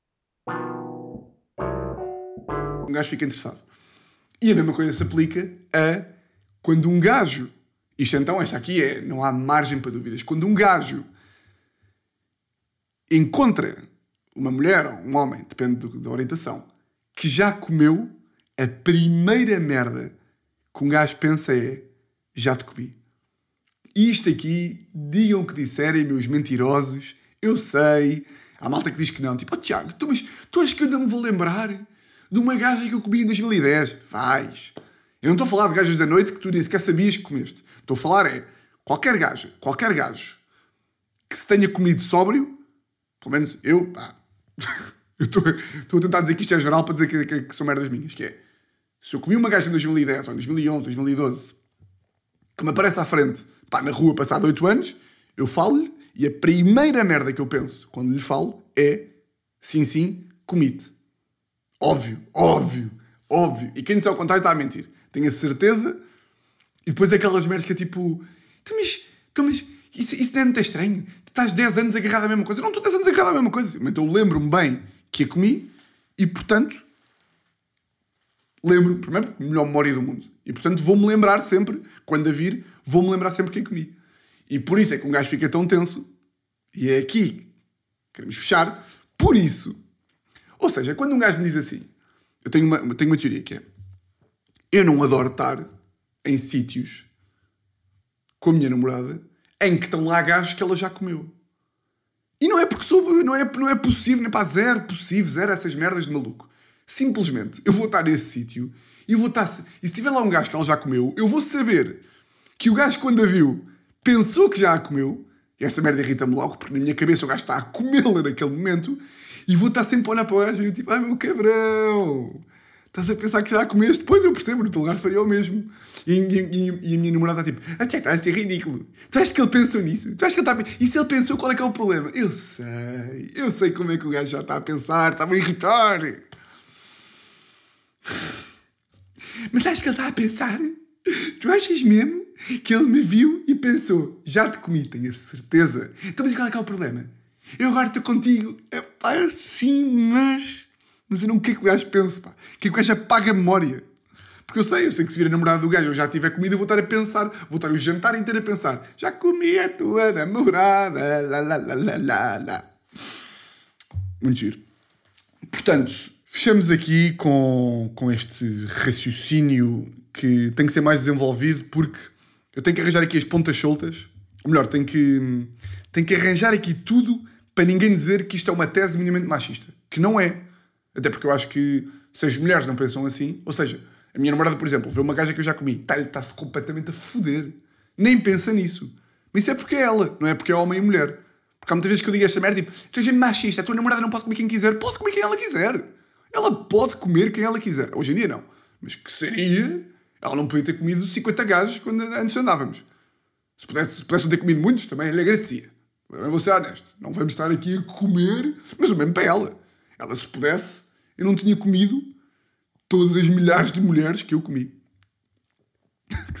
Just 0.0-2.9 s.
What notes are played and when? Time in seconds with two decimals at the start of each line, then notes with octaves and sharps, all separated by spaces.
0.47 B2 D#3 F3 B3 F4
1.58 C2 F3 F#3 C#5
1.98 F#4 D5 F5
2.48 G#1 D3 E4 E5 F5